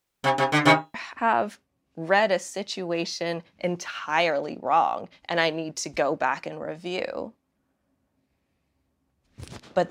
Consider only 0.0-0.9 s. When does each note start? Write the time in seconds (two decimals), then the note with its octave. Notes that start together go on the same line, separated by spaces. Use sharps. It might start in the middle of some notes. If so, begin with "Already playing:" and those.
0.24 C3
0.38 C3
0.52 D3
0.65 C3 D#3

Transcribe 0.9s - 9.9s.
have read a situation entirely wrong and I need to go back and review. But